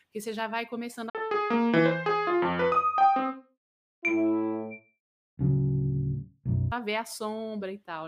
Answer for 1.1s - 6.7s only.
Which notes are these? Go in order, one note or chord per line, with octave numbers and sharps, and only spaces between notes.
A4
G#4
A#3
E3
C5
G#4
F4
F2
B4
D#6
G5
C4
A2 E4 D7
D1 C#3 F#3
B1 F#2